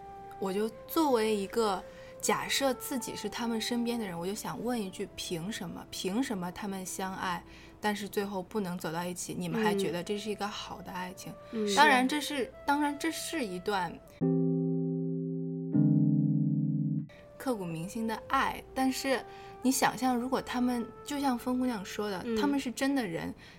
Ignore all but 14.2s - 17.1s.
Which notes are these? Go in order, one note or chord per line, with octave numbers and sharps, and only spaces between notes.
E3 C4 G4
D3 E3 G#3 C4 D4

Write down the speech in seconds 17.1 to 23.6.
刻骨铭心的爱，但是你想象，如果他们就像风姑娘说的，他们是真的人，